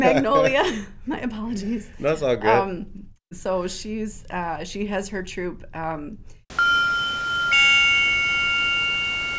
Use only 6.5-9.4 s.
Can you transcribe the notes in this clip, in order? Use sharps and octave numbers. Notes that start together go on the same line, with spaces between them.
F6
C#7 F7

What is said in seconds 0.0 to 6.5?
Magnolia. My apologies. That's all good. Um, so she's uh, she has her troupe, um,